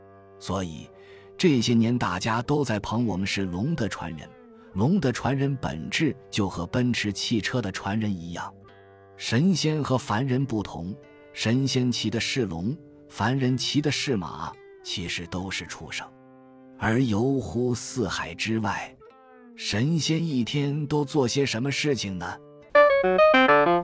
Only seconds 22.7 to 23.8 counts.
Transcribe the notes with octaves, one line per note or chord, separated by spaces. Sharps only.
D5
C#5
F#3
D#5
C4
D3
F3